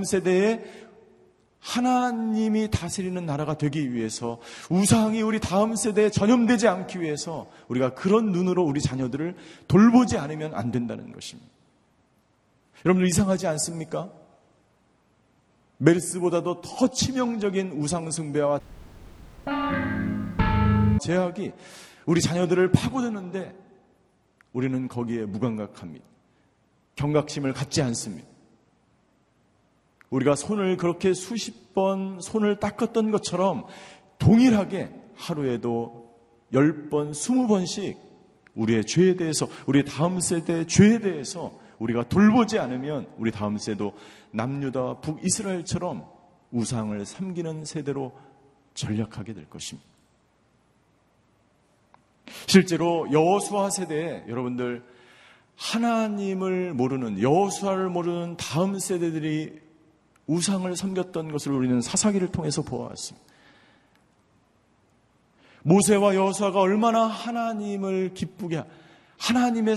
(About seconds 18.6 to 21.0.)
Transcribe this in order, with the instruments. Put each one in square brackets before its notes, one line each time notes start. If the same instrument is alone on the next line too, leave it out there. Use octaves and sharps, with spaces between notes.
[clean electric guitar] C#4 D4
F2 G#2
[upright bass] D#2 G#2 [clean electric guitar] G#3 A4 A5